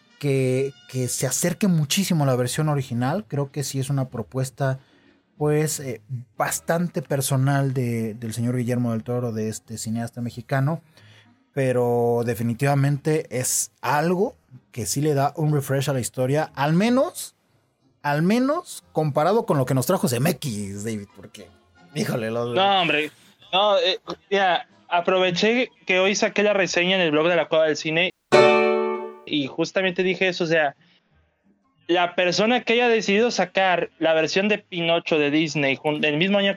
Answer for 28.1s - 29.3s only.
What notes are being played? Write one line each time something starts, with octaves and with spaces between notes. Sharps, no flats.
A3 F#4 A4 D5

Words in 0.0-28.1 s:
que, que se acerque muchísimo a la versión original, creo que sí es una propuesta pues eh, bastante personal de, del señor Guillermo del Toro, de este cineasta mexicano, pero definitivamente es algo que sí le da un refresh a la historia, al menos, al menos comparado con lo que nos trajo CMX, David, porque, híjole, lo... No, hombre, no, eh, ya, aproveché que hoy saqué la reseña en el blog de la Cueva del Cine